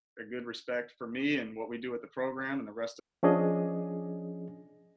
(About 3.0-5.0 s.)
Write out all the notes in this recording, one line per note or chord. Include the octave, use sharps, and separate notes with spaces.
F3 C#4 D4 G#4 D#5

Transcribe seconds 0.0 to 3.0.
a good respect for me and what we do at the program and the rest